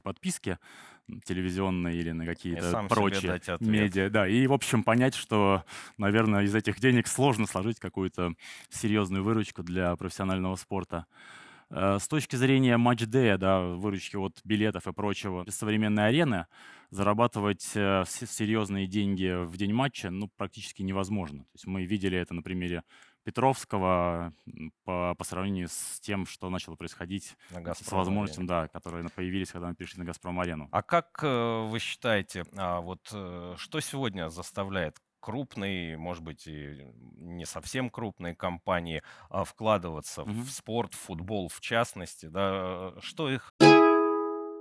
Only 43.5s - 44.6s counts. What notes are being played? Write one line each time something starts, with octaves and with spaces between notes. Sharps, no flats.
E4 G#4 G#5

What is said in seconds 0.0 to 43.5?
подписки телевизионные или на какие-то прочие медиа. Да, и, в общем, понять, что, наверное, из этих денег сложно сложить какую-то серьезную выручку для профессионального спорта. Э, с точки зрения матч-дея, да, выручки от билетов и прочего, без современной арены зарабатывать э, серьезные деньги в день матча ну, практически невозможно. То есть мы видели это на примере Петровского по, по сравнению с тем, что начало происходить, с возможностями, да, которые появились, когда мы перешли на «Газпром-арену». А как э, вы считаете, а вот что сегодня заставляет крупные, может быть, и не совсем крупные компании а вкладываться mm-hmm. в спорт, в футбол в частности, да, что их